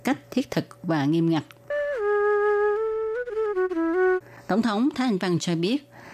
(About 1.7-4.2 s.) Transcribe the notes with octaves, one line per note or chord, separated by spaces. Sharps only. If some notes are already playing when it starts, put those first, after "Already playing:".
Already playing: D5
G#4
A4
B4
B4
G#4
A4
G#4
F#4
F#4
E4
F#4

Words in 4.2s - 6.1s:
Tổng thống Thái Anh Văn cho biết,